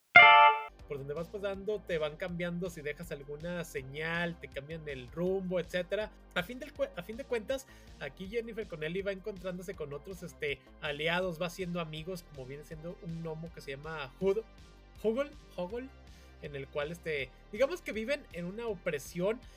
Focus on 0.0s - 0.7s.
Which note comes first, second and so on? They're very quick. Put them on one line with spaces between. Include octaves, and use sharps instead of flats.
F5 D5 A4